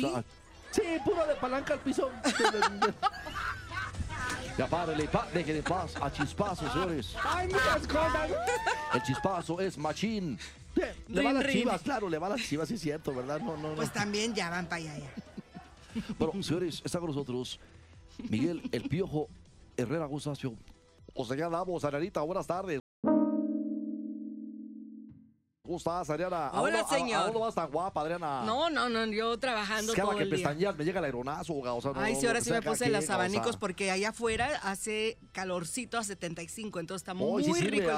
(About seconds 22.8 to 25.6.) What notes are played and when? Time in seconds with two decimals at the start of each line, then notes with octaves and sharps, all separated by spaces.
23.04 A3 C4 D4 D#4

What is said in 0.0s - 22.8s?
sí? Sí, puro de palanca al piso. Ya párele, pa, deje de paz a Chispazo, señores. ¡Hay muchas cosas! El Chispazo es machín. Le va a las chivas, claro, le va a las chivas, sí es cierto, ¿verdad? No, no, no. Pues también ya van para allá. Bueno, señores, está con nosotros Miguel El Piojo Herrera Gustacio. O sea, ya damos, Adrianita, buenas tardes.